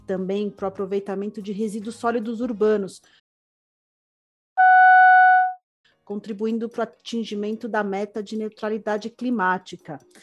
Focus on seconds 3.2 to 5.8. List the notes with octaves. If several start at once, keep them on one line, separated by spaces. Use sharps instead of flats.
F#5